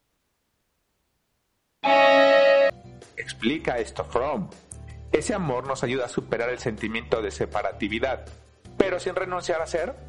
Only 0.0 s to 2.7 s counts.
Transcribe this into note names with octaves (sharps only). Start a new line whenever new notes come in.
C#5 D#5 E5 G#5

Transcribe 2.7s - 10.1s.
Explica esto Fromm. Ese amor nos ayuda a superar el sentimiento de separatividad, pero sin renunciar a ser